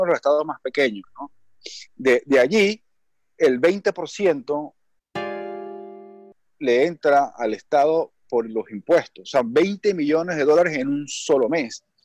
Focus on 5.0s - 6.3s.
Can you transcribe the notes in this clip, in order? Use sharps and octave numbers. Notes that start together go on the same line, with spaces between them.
G#3 F4 G4 D5 F5 G#5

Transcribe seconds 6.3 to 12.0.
le entra al estado por los impuestos. O sea, 20 millones de dólares en un solo mes.